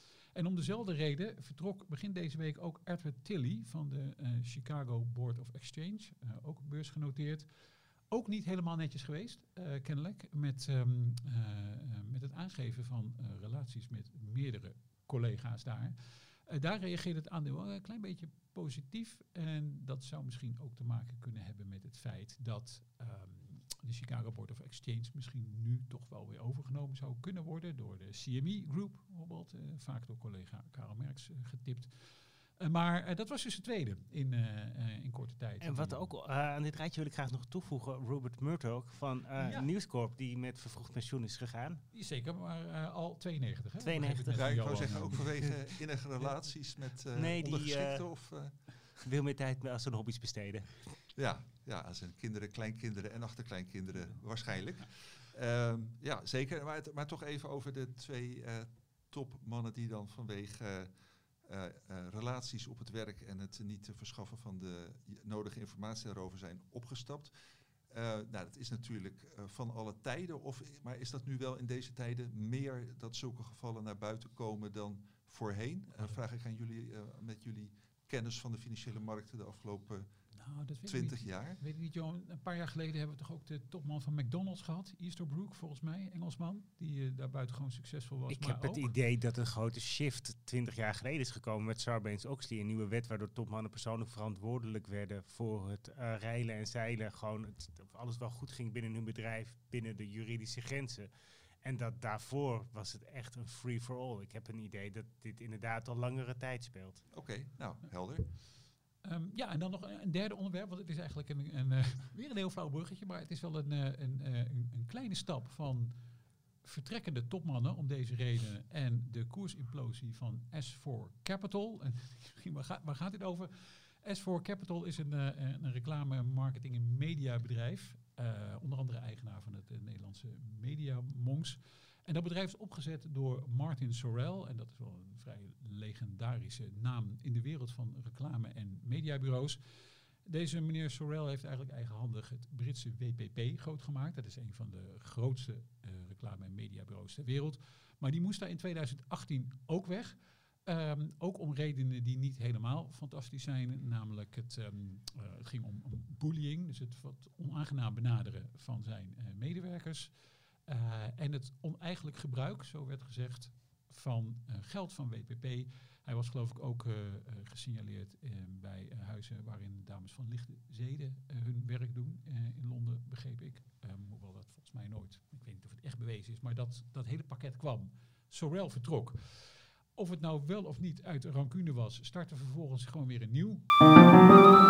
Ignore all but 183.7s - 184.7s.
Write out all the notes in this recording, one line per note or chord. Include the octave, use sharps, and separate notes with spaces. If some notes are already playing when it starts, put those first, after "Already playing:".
Already playing: D6
D#3
F3
F#3
G3 D#6
D6
D#6
E6